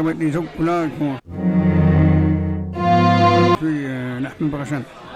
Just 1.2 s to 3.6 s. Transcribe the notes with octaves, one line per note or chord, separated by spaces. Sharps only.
F2 D#3 F#3
G#2 F3 B3 F4